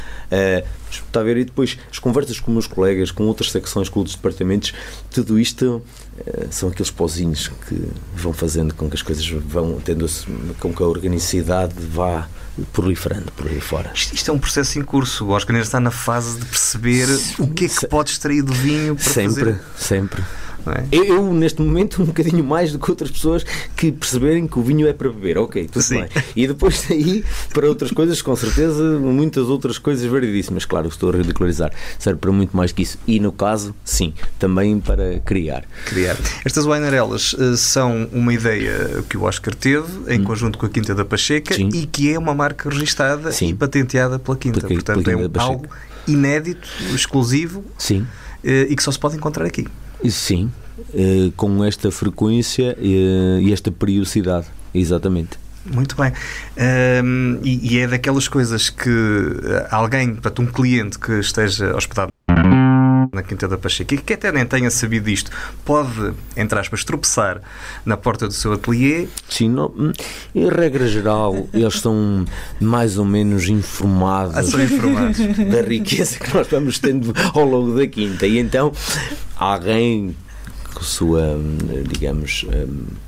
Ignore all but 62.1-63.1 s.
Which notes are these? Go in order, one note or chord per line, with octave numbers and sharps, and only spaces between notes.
F2
E2
F#2
C3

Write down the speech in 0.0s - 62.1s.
Uh, está a ver? E depois as conversas com meus colegas, com outras secções, com outros departamentos, tudo isto uh, são aqueles pozinhos que vão fazendo com que as coisas vão tendo com que a organicidade vá proliferando por aí fora. Isto, isto, é um processo em curso. O Oscar está na fase de perceber o que é que pode extrair do vinho para sempre, fazer... sempre. É? Eu, eu, neste momento, um bocadinho mais do que outras pessoas que perceberem que o vinho é para beber, ok, tudo Sim. bem. E depois daí, para outras coisas, com certeza, muitas outras coisas variedíssimas. Claro, estou a ridicularizar, serve para muito mais que isso. E no caso, sim, também para criar. Criar. Estas winerelas uh, são uma ideia que o Oscar teve em hum. conjunto com a Quinta da Pacheca sim. e que é uma marca registada sim. e patenteada pela Quinta. Porque, Portanto, pela Quinta é algo inédito, exclusivo. Sim. Uh, e que só se pode encontrar aqui. Sim, eh, com esta frequência eh, e esta periodicidade, exatamente. Muito bem. Um, e, e, é daquelas coisas que eh, alguém, portanto, um cliente que esteja hospedado